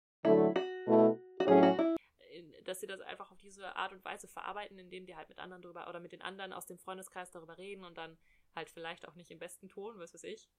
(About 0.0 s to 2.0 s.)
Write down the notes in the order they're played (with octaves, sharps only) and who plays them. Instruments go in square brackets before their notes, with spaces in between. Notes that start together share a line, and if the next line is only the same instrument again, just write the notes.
[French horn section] D3 F#3 A3 [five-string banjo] E4
[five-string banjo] F#4
[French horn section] B2 A3 E4 A4
[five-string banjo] F#4
[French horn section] A2 F#3 C#4 [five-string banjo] G#4
[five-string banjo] F#4
E4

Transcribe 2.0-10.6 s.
dass sie das einfach auf diese Art und Weise verarbeiten, indem die halt mit anderen drüber oder mit den anderen aus dem Freundeskreis darüber reden und dann halt vielleicht auch nicht im besten Ton, was weiß ich.